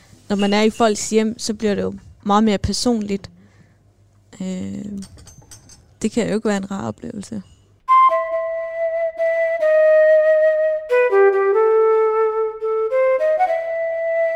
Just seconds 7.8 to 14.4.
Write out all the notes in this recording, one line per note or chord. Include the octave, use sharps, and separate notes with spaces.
C6
E5
E5
E5
D#5
B4
G4
G4
A4
A4
C5
D#5
F#5
E5